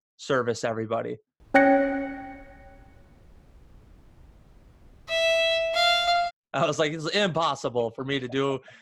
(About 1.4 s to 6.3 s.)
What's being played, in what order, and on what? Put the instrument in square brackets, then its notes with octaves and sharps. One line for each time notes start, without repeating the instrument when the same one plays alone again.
[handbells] C#4 C#5 G5 F#6 A#6 C#7
[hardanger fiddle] E5
F5